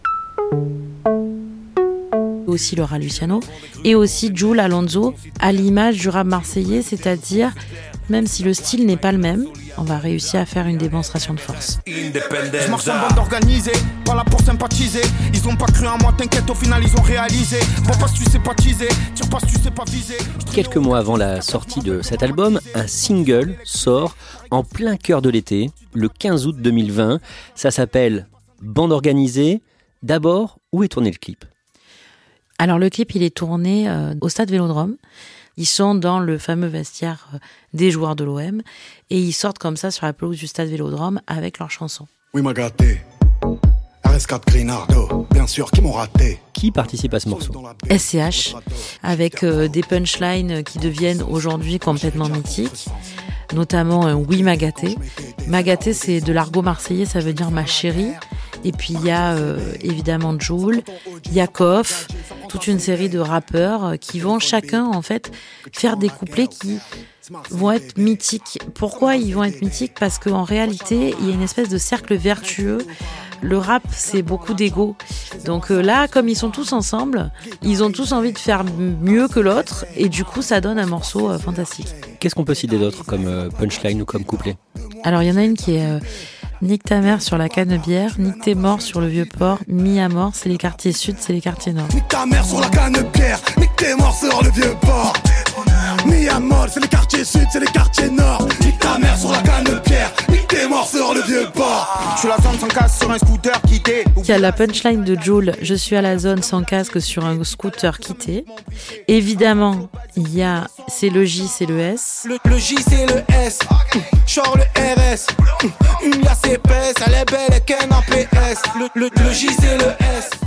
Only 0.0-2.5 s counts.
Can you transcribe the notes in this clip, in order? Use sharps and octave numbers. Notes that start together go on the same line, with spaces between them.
E6
G#4
D3
A3
F#4
A3